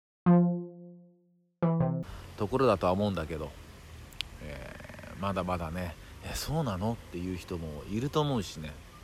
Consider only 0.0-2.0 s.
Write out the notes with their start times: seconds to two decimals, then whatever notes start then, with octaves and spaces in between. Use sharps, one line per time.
0.26 F3
1.63 E3
1.80 C3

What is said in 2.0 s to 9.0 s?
ところだとは思うんだけど、えーまだまだねえそうなのっていう人もいると思うしね。